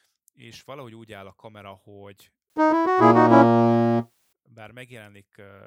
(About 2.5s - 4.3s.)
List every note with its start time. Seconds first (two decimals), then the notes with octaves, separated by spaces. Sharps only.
2.58 D#4
2.71 E4
2.86 F#4
3.00 A#2 A#3 E4 G#4
3.15 D#4 F#4
3.30 C#4 E4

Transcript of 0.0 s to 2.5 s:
és valahogy úgy áll a kamera, hogy